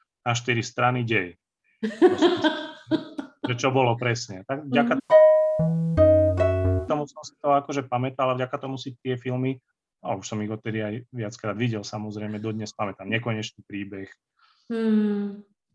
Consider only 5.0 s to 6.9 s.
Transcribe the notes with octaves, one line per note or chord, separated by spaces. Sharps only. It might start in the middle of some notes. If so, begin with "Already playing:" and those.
D#5 F#5 B5
E3
F#2 D#4
F#4 E5
F#2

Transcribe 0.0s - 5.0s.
A4 strany dej. že čo bolo presne. Tak vďaka mhm.